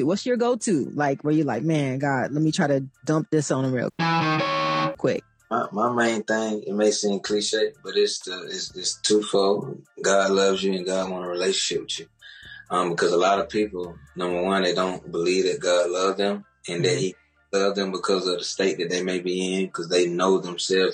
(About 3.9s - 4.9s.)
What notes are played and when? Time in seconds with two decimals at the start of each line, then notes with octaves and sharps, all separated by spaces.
4.00 E3
4.21 D#3
4.39 D#3 C#5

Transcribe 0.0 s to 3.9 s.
What's your go to? Like, where you're like, man, God, let me try to dump this on him real